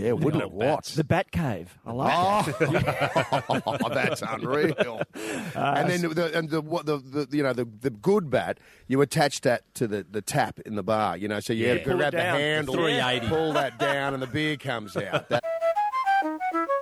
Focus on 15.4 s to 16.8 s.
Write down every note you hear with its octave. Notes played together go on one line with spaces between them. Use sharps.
E5
E5
G#5
C6
G5
D#4
F#5
E4
C#5